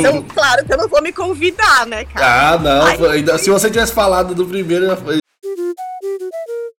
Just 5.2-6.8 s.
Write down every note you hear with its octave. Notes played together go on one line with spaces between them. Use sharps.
G4
F4
F#5
G4
F#4
E5
A#4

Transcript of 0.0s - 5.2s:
eu, claro que eu não vou me convidar, né, cara? Ah, não. Ai, foi- se você tivesse falado do primeiro, eu